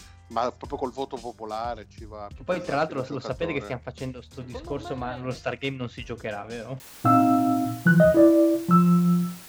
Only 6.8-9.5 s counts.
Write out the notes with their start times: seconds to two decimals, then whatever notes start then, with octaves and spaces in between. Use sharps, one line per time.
7.04 A#2 C4 D#4 F5 E6
7.86 E3 F3 F#6
8.00 D2 D#5
8.14 E4 D5
8.68 F3 E6